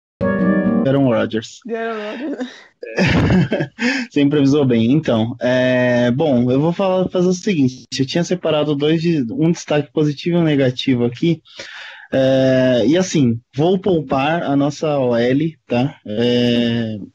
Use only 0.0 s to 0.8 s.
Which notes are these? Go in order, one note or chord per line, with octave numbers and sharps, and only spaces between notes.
G3 B3 A#4 C#5 D5
F#3 G3 B3 D#4 D5
G3 A#3 C4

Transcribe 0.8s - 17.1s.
Aaron Rodgers. Aaron Rodgers. Você improvisou bem. Então, é, bom, eu vou falar, fazer o seguinte: eu tinha separado dois de um destaque positivo e um negativo aqui. É, e assim, vou poupar a nossa OL, tá? É,